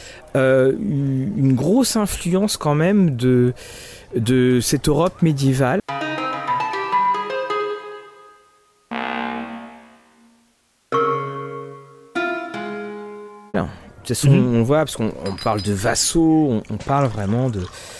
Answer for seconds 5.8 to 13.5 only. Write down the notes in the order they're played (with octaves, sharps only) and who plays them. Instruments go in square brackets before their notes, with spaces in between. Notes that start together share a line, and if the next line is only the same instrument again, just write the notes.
[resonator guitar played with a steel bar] C#3
D#4
C4
C#3
B2
A5
G4
G3
G#4
C5
G#4
[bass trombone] C2 [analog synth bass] A#3
[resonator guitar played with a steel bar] C#3 [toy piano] A#4 C#6
[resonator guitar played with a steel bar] E4 F4
G#3